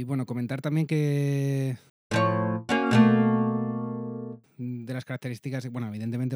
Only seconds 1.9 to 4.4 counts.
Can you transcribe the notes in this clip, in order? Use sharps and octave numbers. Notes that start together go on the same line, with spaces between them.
A2 F3 C#5
A#3 C#4 F#4
B2 A3 A#3